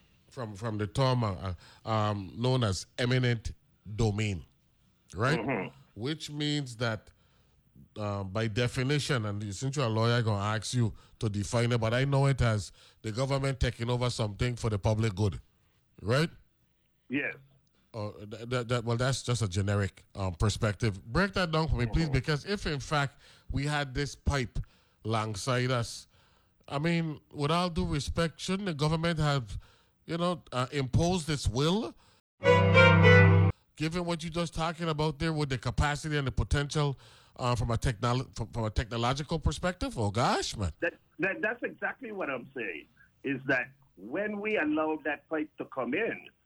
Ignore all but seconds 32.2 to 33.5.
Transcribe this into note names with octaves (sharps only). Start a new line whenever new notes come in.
G2 E3 G3 B4 C#5
A#4 C5
A4 B4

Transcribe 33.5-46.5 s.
given what you're just talking about there with the capacity and the potential uh, from a technolo- from, from, a technological perspective? Oh gosh, man. That, that that's exactly what I'm saying. Is that when we allowed that pipe to come in,